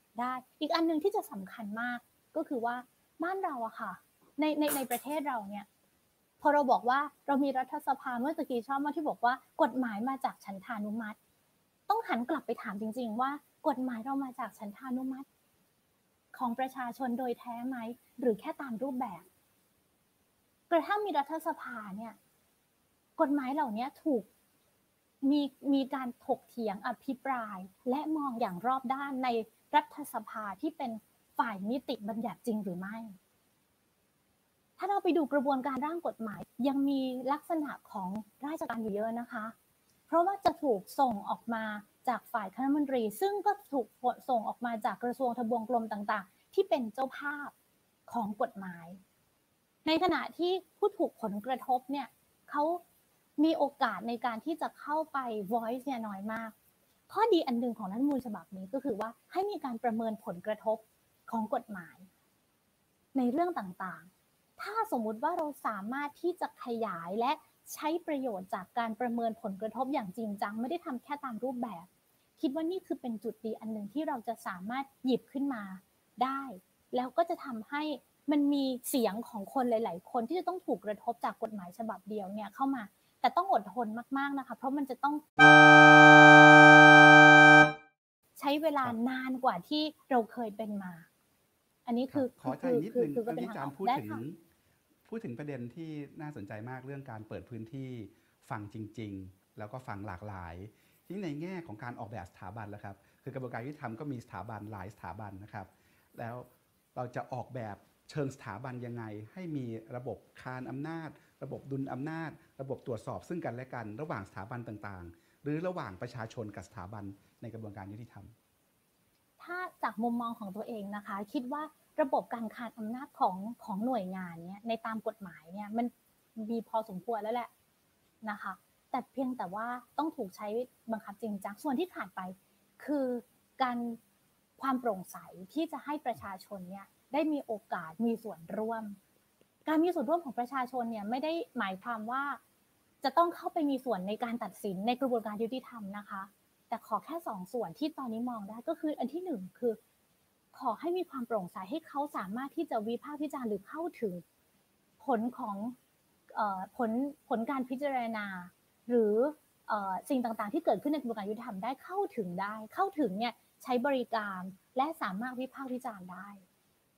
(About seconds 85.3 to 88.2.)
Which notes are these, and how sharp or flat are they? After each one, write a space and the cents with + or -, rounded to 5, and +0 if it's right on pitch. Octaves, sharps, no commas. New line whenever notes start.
D3 +40 G5 +0 D#6 +35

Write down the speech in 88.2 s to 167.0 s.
ใช้เวลานานกว่าที่เราเคยเป็นมาอันนี้คือขอใจนิดนึงคือตอนเป็นนี้อาจารย์พูดได้ถึงค่ะพูดถึงประเด็นที่น่าสนใจมากเรื่องการเปิดพื้นที่ฟังจริง ๆ แล้วก็ฟังหลากหลายที่ในแง่ของการออกแบบสถาบันแล้วครับ คือกระบวนการยุติธรรมก็มีสถาบันหลายสถาบันนะครับแล้วเราจะออกแบบเชิงสถาบันยังไงให้มีระบบคานอำนาจระบบดุลอำนาจ ระบบตรวจสอบซึ่งกันและกัน ระหว่างสถาบันต่างๆห รือระหว่างประชาชนกับสถาบันในกระบวนการยุติธรรมถ้าจากมุมมองของตัวเองนะคะ คิดว่าระบบการคานอำนาจของของหน่วยงานเนี่ยในตามกฎหมายเนี่ยมันมีพอสมควรแล้วแหละนะคะแต่เพียงแต่ว่าต้องถูกใช้บังคับจริงจังส่วนที่ขาดไปคือการความโปร่งใสที่จะให้ประชาชนเนี่ยได้มีโอกาสมีส่วนร่วมการมีส่วนร่วมของประชาชนเนี่ยไม่ได้หมายความว่าจะต้องเข้าไปมีส่วนในการตัดสินในกระบวนการยุติธรรมนะคะแต่ขอแค่สองส่วนที่ตอนนี้มองได้ก็คืออันที่หนึ่งคือขอให้มีความโปร่งใสให้เขาสามารถที่จะวิพากษ์วิจารณ์หรือเข้าถึงผลของเออผลผลการพิจารณาหรือเออสิ่งต่างๆ ที่เกิดขึ้นในกระบวนการยุติธรรมได้เข้าถึงได้ เข้าถึงเนี่ยใช้บริการและสามารถวิพากษ์วิจารณ์ได้